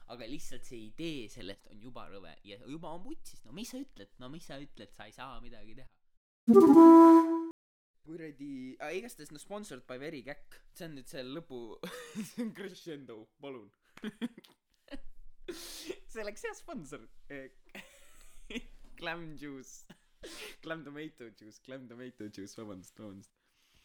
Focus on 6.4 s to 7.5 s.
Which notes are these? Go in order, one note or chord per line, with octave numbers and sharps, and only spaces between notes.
A#3
G4
E4
C#4
E4